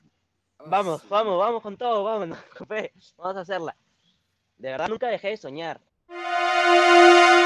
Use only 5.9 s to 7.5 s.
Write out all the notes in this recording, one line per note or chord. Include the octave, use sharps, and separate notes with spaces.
F4 D#5 F5 F#5